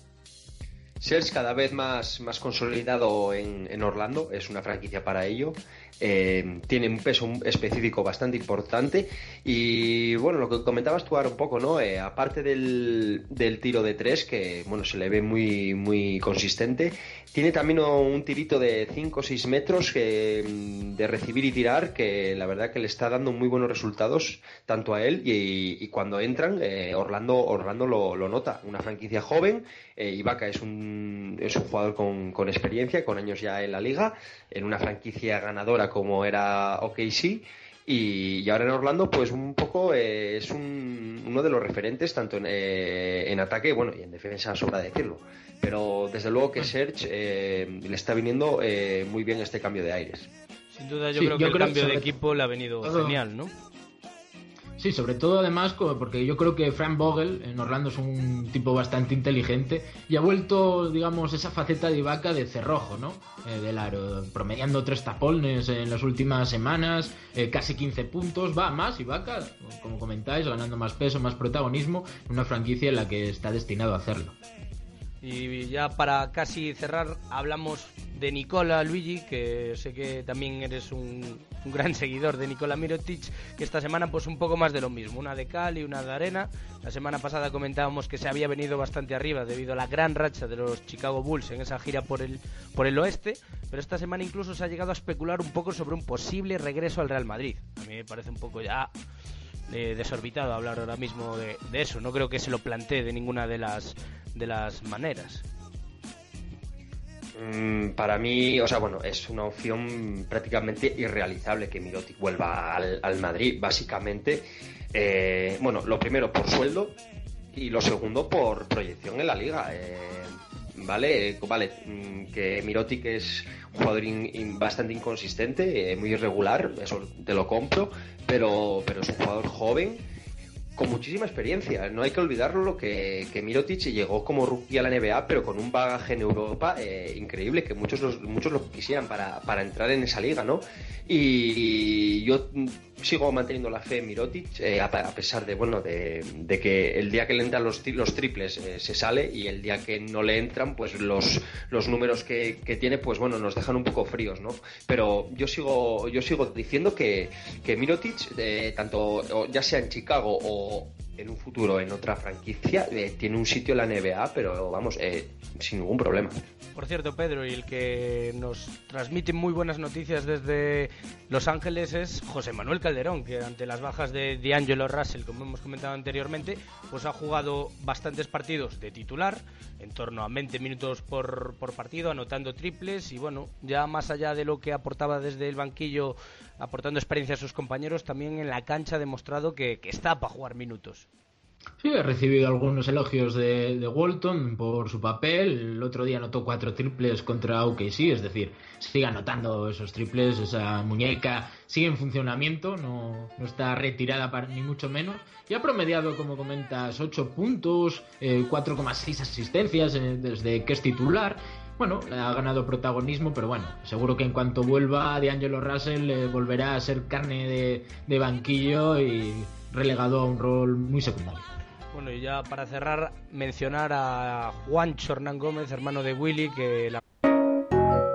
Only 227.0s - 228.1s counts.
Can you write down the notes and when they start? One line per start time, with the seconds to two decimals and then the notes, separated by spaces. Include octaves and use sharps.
227.24 C#4 E4 A#4 D#5
227.71 F1 F#4 D#5 G#5
227.89 B4 C#5 E6